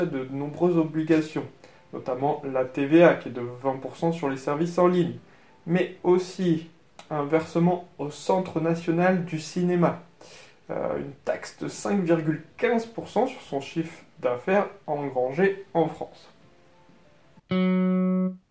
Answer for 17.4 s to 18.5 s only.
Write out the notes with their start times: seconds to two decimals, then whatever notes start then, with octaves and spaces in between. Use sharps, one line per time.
17.51 F#3